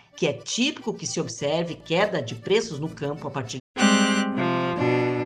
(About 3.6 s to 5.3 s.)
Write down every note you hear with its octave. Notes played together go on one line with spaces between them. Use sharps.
G3 G#3 C4 G4 F#6
C3 F3
B2 D4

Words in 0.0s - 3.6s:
que é típico que se observe queda de preços no campo a partir